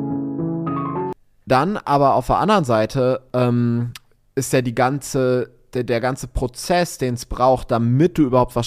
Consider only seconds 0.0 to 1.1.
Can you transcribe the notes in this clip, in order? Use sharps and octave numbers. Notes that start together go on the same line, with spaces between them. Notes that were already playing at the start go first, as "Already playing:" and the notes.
Already playing: C#3 E3 A3 G#5
C#3
E3
C#3 D#6
C#6
C6
F#3 A5